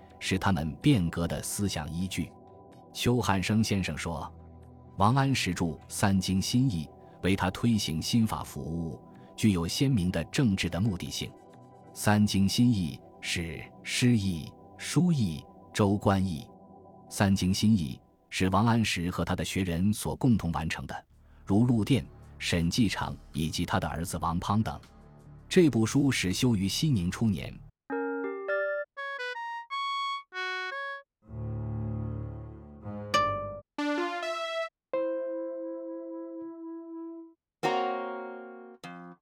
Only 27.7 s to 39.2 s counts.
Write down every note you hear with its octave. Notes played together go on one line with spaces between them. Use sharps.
C#4 A#4
G4
D5 F6 A6
C#5
B4
A#5
C#6
F#4
C#5
D2 A2
G#2
G1 D5
D4
F4
E5
E4 C5
A#3 C4 F#4 C#5 A#5
F2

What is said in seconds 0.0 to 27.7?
是他们变革的思想依据。邱汉生先生说，王安石著《三经新义》为他推行新法服务，具有鲜明的政治的目的性。《三经新义》是诗义、书义、周官义，《三经新义》是王安石和他的学人所共同完成的，如陆佃。沈继常以及他的儿子王滂等，这部书始修于熙宁初年，